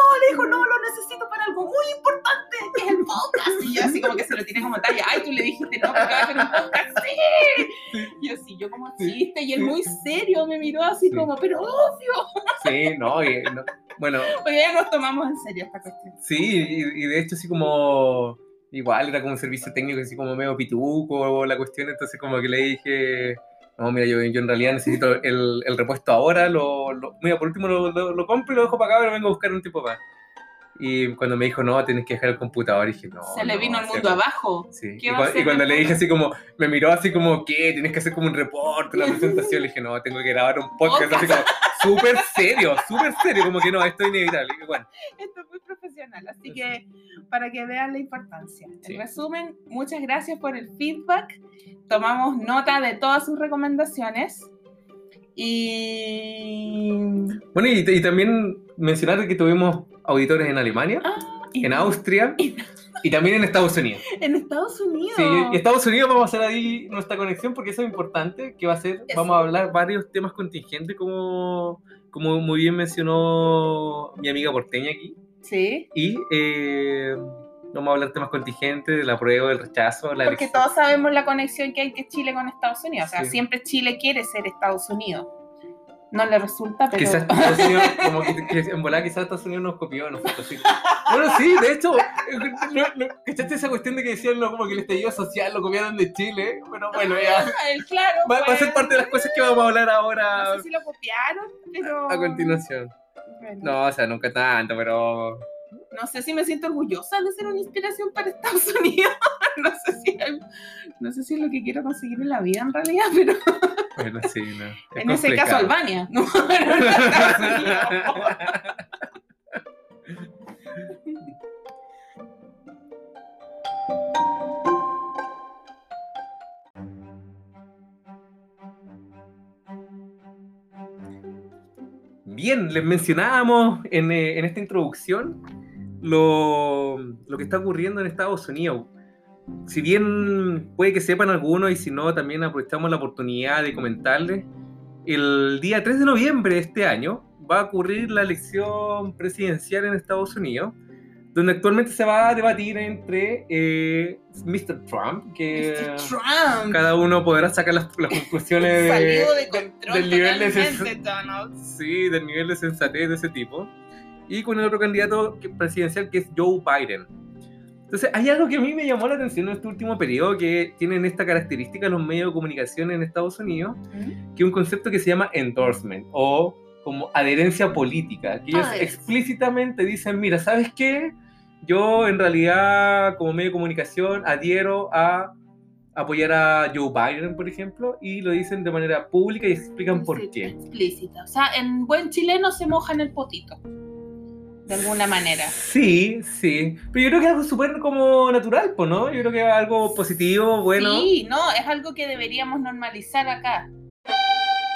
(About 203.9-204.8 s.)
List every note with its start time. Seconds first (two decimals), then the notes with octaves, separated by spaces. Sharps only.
204.08 G5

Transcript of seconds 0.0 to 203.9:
le dijo, no, lo necesito para algo muy importante, que es el podcast, y yo así como que se lo tiene como talla, ay, tú le dijiste, no, porque va a hacer un podcast, sí, y así, yo como chiste, y él muy serio me miró así Sí. como, pero obvio, Sí, no, y, no, bueno, porque ya nos tomamos en serio esta cuestión. Sí, y, y de hecho así como igual era como un servicio técnico así como medio pituco la cuestión, entonces como que le dije, no, mira, yo, yo en realidad necesito el, el repuesto ahora, lo, lo- mira, por último lo, lo, compro y lo dejo para acá, pero vengo a buscar un tiempo más. Y cuando me dijo, no, tienes que dejar el computador, dije, no. se le no, vino el o sea, mundo abajo. Sí. ¿Qué Y, hacer y cuando le dije así como, me miró así como, ¿qué? Tienes que hacer como un reporte, una presentación. Le dije, no, tengo que grabar un podcast, así como, súper serio, súper serio, como que no, esto es inevitable. Y bueno, Esto es muy profesional, así que para que vean la importancia. Sí. En resumen, muchas gracias por el feedback. Tomamos nota de todas sus recomendaciones. Y. Bueno, y, y también mencionar que tuvimos auditores en Alemania, Ah, en Austria y también en Estados Unidos. En Estados Unidos. Sí, y Estados Unidos vamos a hacer ahí nuestra conexión porque eso es importante, que va a ser, Eso. vamos a hablar varios temas contingentes como, como muy bien mencionó mi amiga porteña aquí. Sí. Y eh, vamos a hablar temas contingentes, del apruebo, del rechazo, la Porque elección. todos sabemos la conexión que hay que Chile con Estados Unidos. O sea, Sí. siempre Chile quiere ser Estados Unidos. No le resulta, pero. Quizás Estados Unidos, como que, que en volada quizás Estados Unidos nos copió, ¿no? Así. Bueno, sí, de hecho, no, no, ¿cachaste esa cuestión de que decían no, como que el estallido social lo copiaron de Chile? Bueno, bueno, ya. Ah, el claro. Va, va a pues, ser parte de las cosas que vamos a hablar No ahora sé si lo copiaron, pero. a continuación. Bueno, No, o sea, nunca tanto, pero. no sé si me siento orgullosa de ser una inspiración para Estados Unidos. no, sé si, no sé si es lo que quiero conseguir en la vida en realidad, pero Bueno, sí, no. es en ese caso. Albania. No. Bien, les mencionábamos en, eh, en esta introducción lo, lo que está ocurriendo en Estados Unidos. Si bien puede que sepan algunos y si no, también aprovechamos la oportunidad de comentarles. El día 3 de noviembre de este año va a ocurrir la elección presidencial en Estados Unidos, donde actualmente se va a debatir entre eh, Mr. Trump, que Mr. Trump. cada uno podrá sacar las, las conclusiones de- Salido de de- control del nivel de Donald. Sí, del nivel de sensatez de ese tipo. Y con el otro candidato presidencial que es Joe Biden. Entonces, hay algo que a mí me llamó la atención en este último periodo que tienen esta característica los medios de comunicación en Estados Unidos, ¿Mm? que es un concepto que se llama endorsement o como adherencia política, que ellos Ah, explícitamente dicen, mira, ¿sabes qué? Yo en realidad como medio de comunicación adhiero a apoyar a Joe Biden, por ejemplo, y lo dicen de manera pública y explican por Sí, qué. Explícita. O sea, en buen chileno se mojan el potito. De alguna manera. Sí, sí. Pero yo creo que es algo súper como natural, ¿no? Yo creo que es algo positivo, bueno. Sí, no, es algo que deberíamos normalizar acá.